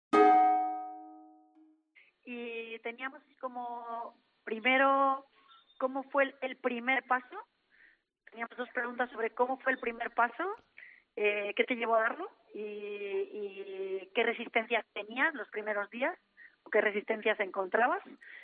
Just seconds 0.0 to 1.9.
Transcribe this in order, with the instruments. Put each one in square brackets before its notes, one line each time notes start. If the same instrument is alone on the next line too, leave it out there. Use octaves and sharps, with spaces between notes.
[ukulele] D#4 G#4 F#5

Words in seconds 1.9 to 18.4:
Y teníamos como primero, ¿cómo fue el, primer paso? Teníamos dos preguntas sobre cómo fue el primer paso, eh, qué te llevó a darlo y, qué resistencias tenías los primeros días o qué resistencias encontrabas.